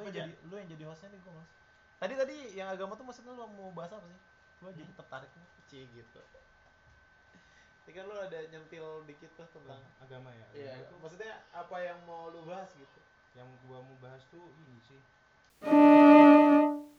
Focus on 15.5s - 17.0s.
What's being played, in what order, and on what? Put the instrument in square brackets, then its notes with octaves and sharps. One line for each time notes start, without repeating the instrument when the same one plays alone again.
[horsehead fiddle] D4 D#5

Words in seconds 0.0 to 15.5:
Apa yang jadi lu yang jadi hostnya nih gue mas tadi tadi yang agama tuh maksudnya lu mau bahas apa sih? Gue jadi Hmm. tertarik nih cie gitu ini kan lu ada nyentil dikit tuh tentang agama ya. iya. Tuh maksudnya apa yang mau lu bahas gitu? Yang gua mau bahas tuh ini sih.